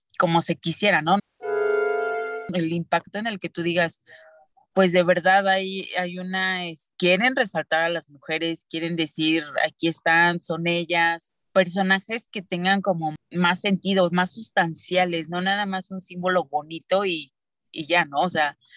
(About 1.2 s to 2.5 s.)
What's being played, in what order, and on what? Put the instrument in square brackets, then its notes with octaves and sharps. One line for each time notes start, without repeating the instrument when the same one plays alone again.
[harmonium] C3 G#4 B4 [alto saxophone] A4 [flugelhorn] F5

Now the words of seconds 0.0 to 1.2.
como se quisiera, ¿no?